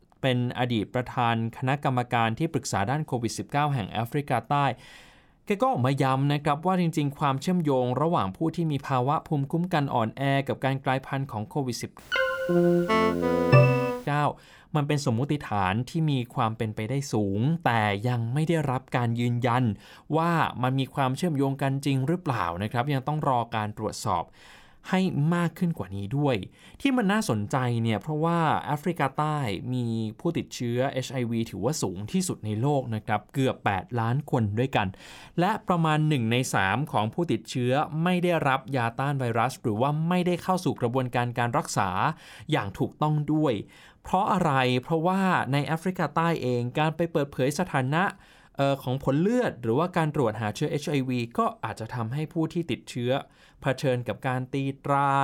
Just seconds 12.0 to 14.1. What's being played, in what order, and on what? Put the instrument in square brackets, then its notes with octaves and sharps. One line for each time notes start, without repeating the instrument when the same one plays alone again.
[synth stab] C5 F6 F#6
[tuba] F3
[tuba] F2 [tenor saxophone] A3
[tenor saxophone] B3
[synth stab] C3 D5 E7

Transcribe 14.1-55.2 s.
-19 มันเป็นสมมุติฐานที่มีความเป็นไปได้สูง แต่ยังไม่ได้รับการยืนยัน ว่ามันมีความเชื่อมโยงกันจริงหรือเปล่านะครับ ยังต้องรอการตรวจสอบให้มากขึ้นกว่านี้ด้วยที่มันน่าสนใจเนี่ยเพราะว่าแอฟริกาใต้มี ผู้ติดเชื้อ HIV ถือว่าสูงที่สุดในโลกนะครับ เกือบ 8 ล้านคนด้วยกัน และประมาณ 1 ใน 3 ของผู้ติดเชื้อ ไม่ได้รับยาต้านไวรัส หรือว่าไม่ได้เข้าสู่กระบวนการการรักษาอย่างถูกต้องด้วยเพราะอะไรเพราะว่าในแอฟริกาใต้เองการไปเปิดเผยสถานะ ของผลเลือด หรือว่าการตรวจหาเชื้อ HIV ก็อาจจะทำให้ผู้ที่ติดเชื้อ เผชิญกับการตีตรา